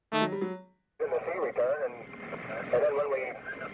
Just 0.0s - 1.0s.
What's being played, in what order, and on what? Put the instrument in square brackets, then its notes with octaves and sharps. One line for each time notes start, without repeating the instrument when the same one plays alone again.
[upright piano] D#3 [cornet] A3
[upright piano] F#3
G3
F#3